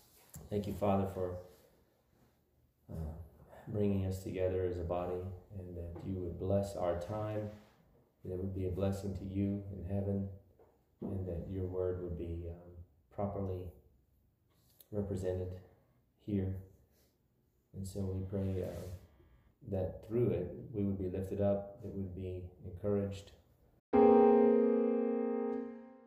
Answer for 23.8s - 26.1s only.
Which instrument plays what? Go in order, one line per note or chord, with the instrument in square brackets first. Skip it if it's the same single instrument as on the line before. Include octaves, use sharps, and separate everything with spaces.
[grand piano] A#3 C4 G#4 B4 G5